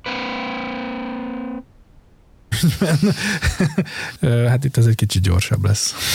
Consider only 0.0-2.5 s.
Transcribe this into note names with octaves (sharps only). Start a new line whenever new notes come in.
A#3 C4 B4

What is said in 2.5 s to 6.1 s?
ügyben. hát itt ez egy kicsit gyorsabb lesz.